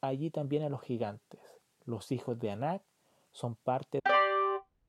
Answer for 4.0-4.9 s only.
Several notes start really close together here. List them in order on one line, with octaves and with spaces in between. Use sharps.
G4 D5 C6